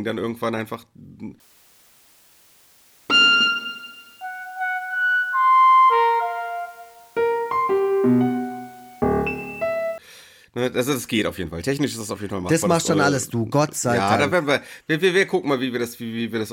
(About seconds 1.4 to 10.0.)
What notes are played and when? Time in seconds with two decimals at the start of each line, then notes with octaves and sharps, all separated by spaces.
3.11 F6
4.22 F#5
4.59 F#5
4.90 F#6
5.35 C6
5.91 A#4
6.21 F5
7.17 A#4
7.51 C6
7.69 G4
8.04 B2
8.21 F#5
9.02 D1
9.27 E7
9.61 E5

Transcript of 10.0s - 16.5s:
also das geht auf jeden Fall. Technisch ist das auf jeden Fall machbar. Das machst schon alles du, Gott sei ja, Dank. Ja, da werden wir, wir, wir, gucken mal, wie wir das, wie, wie wir das